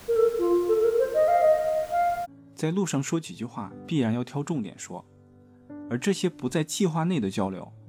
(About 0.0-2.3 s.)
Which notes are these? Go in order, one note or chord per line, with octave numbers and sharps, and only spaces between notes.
A#4
A4
A#4
F4
A4
A4
A#4
C5
D#5
F5
D#5
F5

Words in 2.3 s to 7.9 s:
在路上说几句话，必然要挑重点说，而这些不在计划内的交流，